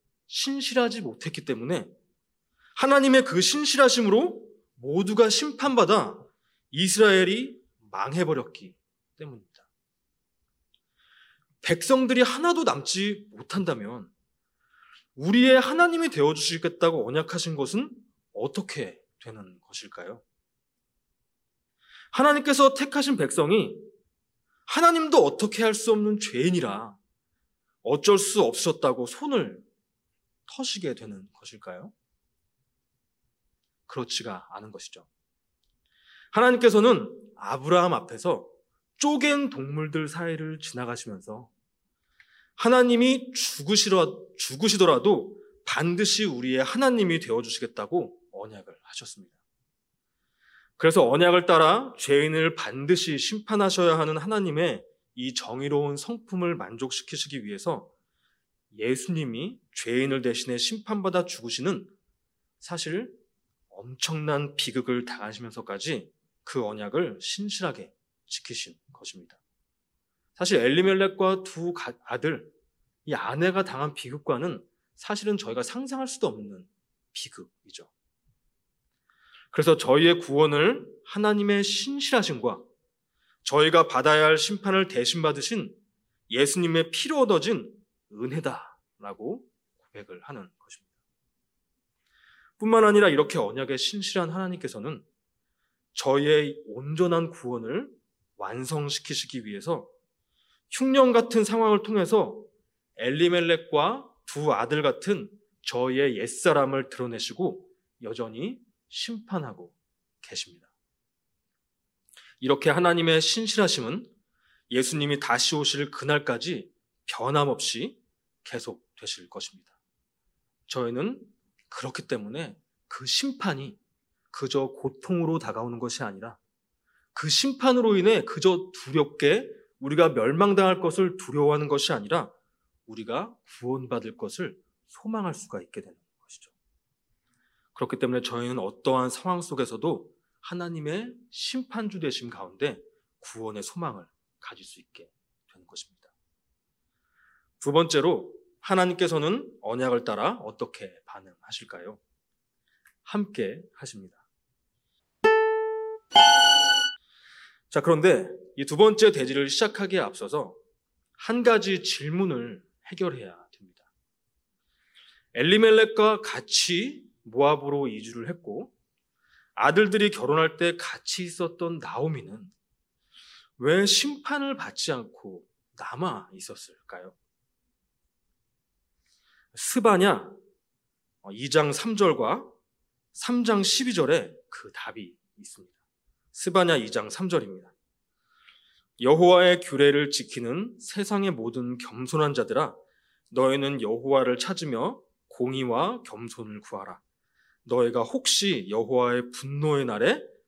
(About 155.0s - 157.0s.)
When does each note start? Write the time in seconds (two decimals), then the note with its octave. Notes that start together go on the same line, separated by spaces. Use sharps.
155.24 A4
156.15 F5 G#5 A5 F#6 G7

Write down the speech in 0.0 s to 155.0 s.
신실하지 못했기 때문에 하나님의 그 신실하심으로 모두가 심판받아 이스라엘이 망해버렸기 때문입니다. 백성들이 하나도 남지 못한다면 우리의 하나님이 되어주시겠다고 언약하신 것은 어떻게 되는 것일까요? 하나님께서 택하신 백성이 하나님도 어떻게 할 수 없는 죄인이라 어쩔 수 없었다고 손을 터시게 되는 것일까요? 그렇지가 않은 것이죠. 하나님께서는 아브라함 앞에서 쪼갠 동물들 사이를 지나가시면서 하나님이 죽으시더, 죽으시더라도 반드시 우리의 하나님이 되어주시겠다고 언약을 하셨습니다. 그래서 언약을 따라 죄인을 반드시 심판하셔야 하는 하나님의 이 정의로운 성품을 만족시키시기 위해서 예수님이 죄인을 대신해 심판받아 죽으시는 사실 엄청난 비극을 당하시면서까지 그 언약을 신실하게 지키신 것입니다. 사실 엘리멜렉과 두 아들, 이 아내가 당한 비극과는 사실은 저희가 상상할 수도 없는 비극이죠. 그래서 저희의 구원을 하나님의 신실하심과 저희가 받아야 할 심판을 대신 받으신 예수님의 피로 얻어진 은혜다라고 고백을 하는 것입니다. 뿐만 아니라 이렇게 언약에 신실한 하나님께서는 저희의 온전한 구원을 완성시키시기 위해서 흉년 같은 상황을 통해서 엘리멜렉과 두 아들 같은 저희의 옛사람을 드러내시고 여전히 심판하고 계십니다. 이렇게 하나님의 신실하심은 예수님이 다시 오실 그날까지 변함없이 계속 되실 것입니다. 저희는 그렇기 때문에 그 심판이 그저 고통으로 다가오는 것이 아니라 그 심판으로 인해 그저 두렵게 우리가 멸망당할 것을 두려워하는 것이 아니라 우리가 구원받을 것을 소망할 수가 있게 되는 것이죠. 그렇기 때문에 저희는 어떠한 상황 속에서도 하나님의 심판주 되심 가운데 구원의 소망을 가질 수 있게 되는 것입니다. 두 번째로 하나님께서는 언약을 따라 어떻게 반응하실까요? 함께 하십니다.